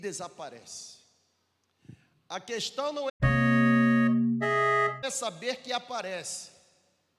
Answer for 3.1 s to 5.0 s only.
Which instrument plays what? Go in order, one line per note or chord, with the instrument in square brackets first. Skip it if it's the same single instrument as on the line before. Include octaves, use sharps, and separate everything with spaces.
[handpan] C3 [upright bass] A#3 [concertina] C#5 D#5
[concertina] G#4 D#5 E5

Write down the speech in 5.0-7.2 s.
é saber que aparece,